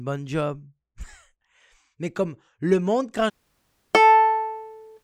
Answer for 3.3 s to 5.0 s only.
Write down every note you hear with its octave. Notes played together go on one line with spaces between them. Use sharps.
A4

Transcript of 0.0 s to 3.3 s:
bonne job. Mais comme le monde, quand